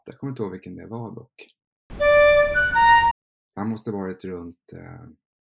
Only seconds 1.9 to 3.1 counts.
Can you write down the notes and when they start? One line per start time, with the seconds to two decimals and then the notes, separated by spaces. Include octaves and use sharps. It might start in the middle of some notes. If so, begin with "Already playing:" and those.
2.00 D5
2.55 F#6
2.75 A#5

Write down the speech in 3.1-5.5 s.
Han måste varit runt eh,